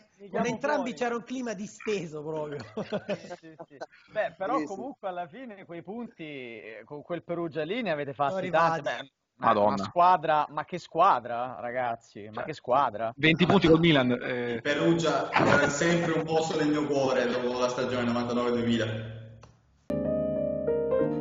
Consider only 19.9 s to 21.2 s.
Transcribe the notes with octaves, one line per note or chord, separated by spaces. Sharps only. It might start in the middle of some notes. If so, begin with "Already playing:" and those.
Already playing: D#2 D3 G#3 C4 D5
D#5
D5
A#4
C5
D#3 A#3 D4 A#4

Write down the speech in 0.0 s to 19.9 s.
con chiamo entrambi poi. c'era un clima disteso proprio. Sì, sì. Beh, però Sì, sì. comunque alla fine quei punti eh, con quel Perugia lì ne avete fatti tanti. Madonna. Una squadra, ma che squadra, ragazzi? Ma che squadra? 20 punti col Milan. eh, Perugia era sempre un posto nel mio cuore dopo la stagione 99-2000.